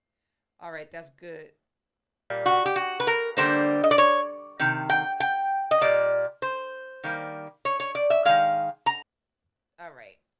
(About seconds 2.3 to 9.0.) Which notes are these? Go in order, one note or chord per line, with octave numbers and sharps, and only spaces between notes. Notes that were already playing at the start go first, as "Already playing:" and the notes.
Already playing: A#2 G3 A#3
F#4
G4
F#4
B4
A#4
D3 G3 A#3 C5
D#5
D5
C#5
C3 D#3
G5
G5
D#5
A#2 G3 A#3 D5
C5
D#3 G3 A#3
C#5
C#5
D5
E5
D#3 G#3 F5
A#5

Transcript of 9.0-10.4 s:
All right.